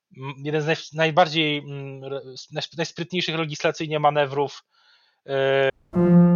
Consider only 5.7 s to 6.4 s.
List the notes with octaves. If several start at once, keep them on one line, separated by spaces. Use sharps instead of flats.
F3